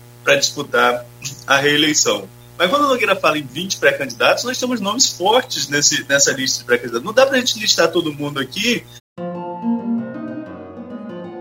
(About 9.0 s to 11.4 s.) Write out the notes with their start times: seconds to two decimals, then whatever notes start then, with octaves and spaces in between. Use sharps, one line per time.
9.18 F3
9.35 A5
9.62 A#3
9.79 G3
9.98 C3
10.14 D#4
10.28 D#4
10.46 F#2
10.77 B3
10.90 G#3
11.09 F3
11.24 F#5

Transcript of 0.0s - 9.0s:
para disputar a reeleição. Mas quando a Nogueira fala em 20 pré-candidatos, nós temos nomes fortes nesse, nessa lista de pré-candidatos. Não dá para a gente listar todo mundo aqui,